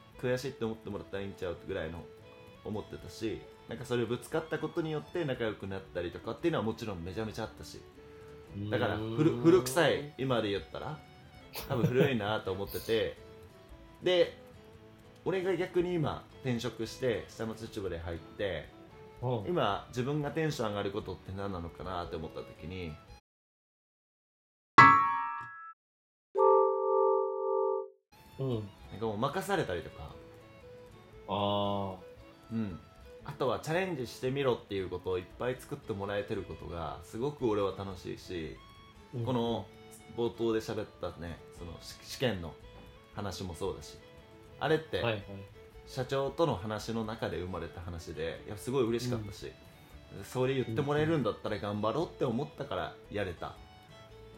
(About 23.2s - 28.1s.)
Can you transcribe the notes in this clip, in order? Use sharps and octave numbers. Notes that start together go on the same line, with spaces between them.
A#5 C#6 D6 E6 G#6 B6
G4 A4 C5 A5 A#5 D6